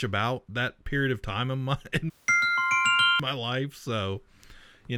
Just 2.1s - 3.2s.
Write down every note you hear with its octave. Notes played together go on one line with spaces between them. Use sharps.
F6 C7
F6
C6
C6 D7
F6 F7
F6 G7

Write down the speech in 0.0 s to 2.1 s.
about that period of time in my in